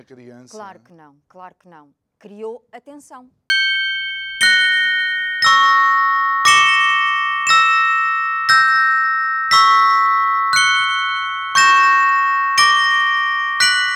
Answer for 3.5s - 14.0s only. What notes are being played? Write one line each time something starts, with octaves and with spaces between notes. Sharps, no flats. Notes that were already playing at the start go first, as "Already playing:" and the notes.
Already playing: G6 C#7 G7
F#6 A#6 C#7 G7
C#6 E6 A#6
D6 A#6 C#7 E7 G7
E6 A#6 E7
E6 G6 A#6
C#6 E6 B6
F#6 C#7 G7
C#6 G6 A#6 E7
D6 A#6 D7 G7
F#6 B6 D7 F#7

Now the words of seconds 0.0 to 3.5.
criança? Claro que não, claro que não. Criou atenção,